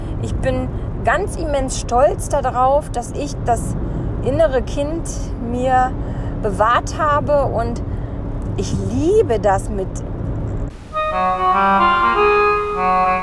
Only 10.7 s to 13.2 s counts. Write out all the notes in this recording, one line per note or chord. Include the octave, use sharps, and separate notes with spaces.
D#5
F#3
F#4
G3
F4
A#3
G#4
F#3
F#3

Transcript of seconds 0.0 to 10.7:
ich bin ganz immens stolz darauf, dass ich das innere Kind mir bewahrt habe und ich liebe das mit